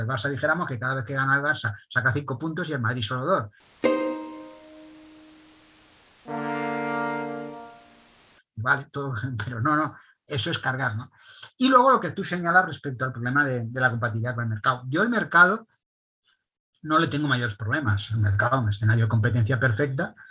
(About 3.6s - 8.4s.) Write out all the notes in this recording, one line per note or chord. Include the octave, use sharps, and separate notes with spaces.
D#4 C5
D3 A#3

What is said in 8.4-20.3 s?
Vale, todo, pero no, no, eso es cargar, ¿no? Y luego lo que tú señalas respecto al problema de, la compatibilidad con el mercado. Yo el mercado no le tengo mayores problemas. El mercado, un escenario de competencia perfecta,